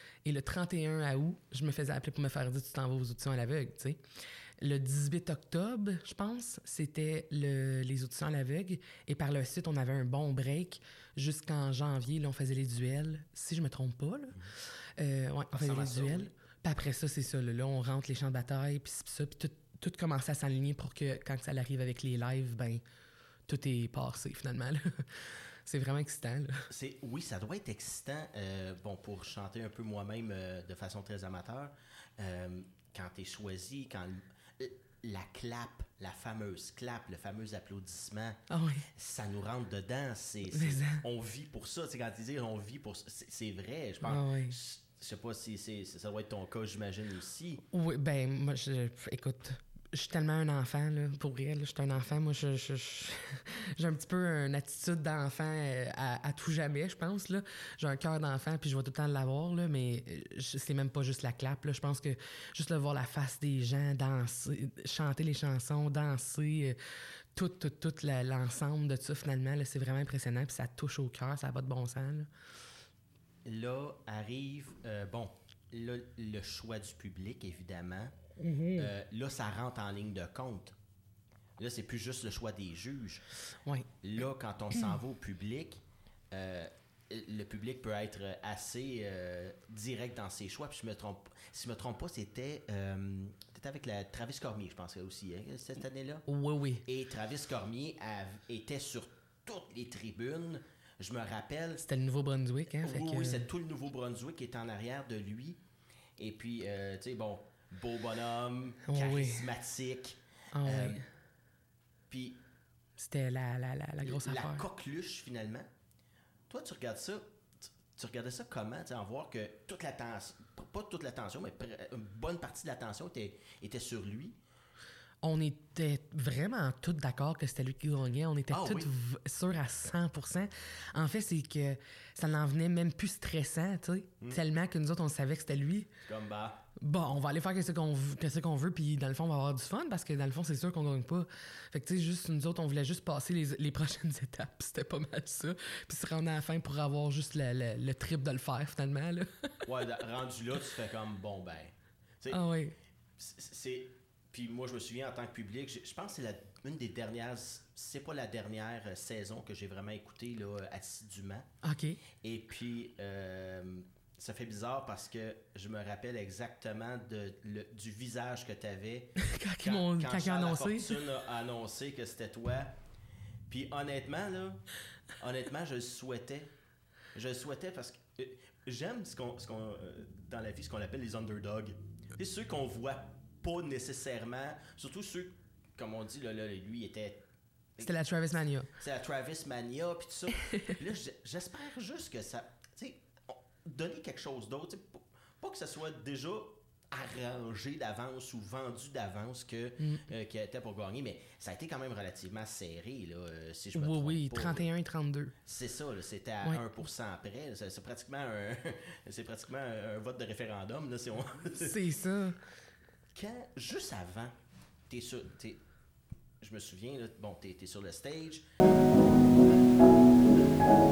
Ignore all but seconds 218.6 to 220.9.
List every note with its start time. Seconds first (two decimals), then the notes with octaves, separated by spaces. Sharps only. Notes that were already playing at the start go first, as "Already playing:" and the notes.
Already playing: G#2 D#3 F#3 B3 D#5 F#5
218.92 G#2 D#3 F#3 B3
219.36 B2 F#3 B3 E4
219.79 B2 F#3 B3 E4 E5 G#5
220.24 F#2 D#3 G#3 C#4 E4
220.60 G#5
220.67 D#3 G#3 C#4 E4 D#5 F#5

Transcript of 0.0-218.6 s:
Et le 31 août, je me faisais appeler pour me faire dire tu t'en vas aux auditions à l'aveugle, tu sais. Le 18 octobre, je pense, c'était les auditions à l'aveugle. Et par la suite, on avait un bon break jusqu'en janvier. Là, on faisait les duels, si je me trompe pas. Là. Euh, ouais, on faisait les duels. Puis après ça, c'est ça. Là, on rentre les champs de bataille, puis ça. Puis tout, tout commençait à s'aligner pour que quand ça arrive avec les lives, ben tout est passé finalement. c'est vraiment excitant. C'est, oui, ça doit être excitant. Euh, bon, pour chanter un peu moi-même euh, de façon très amateur, quand tu es choisi, quand la clap, la fameuse clap, le fameux applaudissement, ah ça nous rentre dedans. C'est, on vit pour ça. quand tu dis on vit pour ça, c'est, vrai. Je pense. Ah je sais pas si ça doit être ton cas, j'imagine aussi. Oui, ben moi, je, écoute, je suis tellement un enfant, là, pour. Je suis un enfant. Moi, j'ai un petit peu une attitude d'enfant euh, à, tout jamais, je pense. Là. J'ai un cœur d'enfant, puis je vais tout le temps l'avoir, là, mais euh, c'est même pas juste la clap. Là. Je pense que juste le voir la face des gens, danser, chanter les chansons, danser, euh, tout, tout, tout l'ensemble de ça, finalement, c'est vraiment impressionnant. Puis ça touche au cœur, ça va de bon sens. Là, arrive, bon, le choix du public, évidemment. Mhm. Euh, là, ça rentre en ligne de compte. Là, c'est plus juste le choix des juges. Oui. Là, quand on s'en va au public, euh, le public peut être assez euh, direct dans ses choix. Puis je me trompe, si je me trompe pas, c'était avec la Travis Cormier, je pense aussi, hein, cette année-là. Oui, oui. Et Travis Cormier était sur toutes les tribunes. Je me rappelle. C'était le Nouveau-Brunswick, hein? oui, oui, c'est tout le Nouveau-Brunswick qui est en arrière de lui. Et puis, tu sais, bon, beau bonhomme, charismatique. Oh euh, puis. C'était la, la, la, grosse affaire. La coqueluche, finalement. Toi, tu regardes ça. Tu, regardais ça comment, en voir que toute l'attention, pas toute l'attention, mais une bonne partie de l'attention était, était sur lui on était vraiment tous d'accord que c'était lui qui gagnait. On était ah tous sûrs à 100% En fait, c'est que ça n'en venait même plus stressant, tu sais. Hmm. Tellement que nous autres, on savait que c'était lui. Comme bah. Bon, on va aller faire ce qu'on qu'on veut, puis dans le fond, on va avoir du fun parce que dans le fond, c'est sûr qu'on gagne pas. Fait que, tu sais, juste, nous autres, on voulait juste passer les, prochaines étapes. C'était pas mal ça. Puis se rendre à la fin pour avoir juste le, trip de le faire, finalement. Là. ouais, rendu là, tu fais comme, bon, ben. Ah oui. C'est puis moi, je me souviens en tant que public, je, pense que c'est une des dernières, c'est pas la dernière euh, saison que j'ai vraiment écouté là, assidûment. OK. Et puis, euh, ça fait bizarre parce que je me rappelle exactement de, du visage que tu avais quand, quand, quand, quand annoncé. a annoncé que c'était toi. Puis honnêtement, là, honnêtement, je le souhaitais. Je le souhaitais parce que euh, j'aime ce qu'on, ce qu'on, dans la vie ce qu'on appelle les underdogs. C'est ceux qu'on voit pas nécessairement. Surtout ceux, comme on dit, là, là lui, était. C'était la Travis Mania. C'est la Travis Mania, puis tout ça. là, j'espère juste que ça. Tu sais, donner quelque chose d'autre. Pas que ça soit déjà arrangé d'avance ou vendu d'avance que mm. euh, qui était pour gagner mais ça a été quand même relativement serré là euh, si je me oui, oui 31 et 32 c'est ça c'était à 1% près c'est pratiquement un c'est pratiquement un vote de référendum là si on c'est ça quand, juste avant, t'es sur. je me souviens, là, bon, t'es es sur le stage,